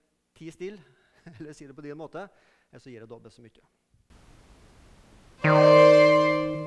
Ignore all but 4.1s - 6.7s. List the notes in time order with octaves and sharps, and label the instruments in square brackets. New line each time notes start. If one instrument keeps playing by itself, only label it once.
[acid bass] D#3 [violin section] C5 D5 C6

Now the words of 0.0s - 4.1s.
ti stille, eller si det på din måte, eller så gir jeg dobbelt så mye.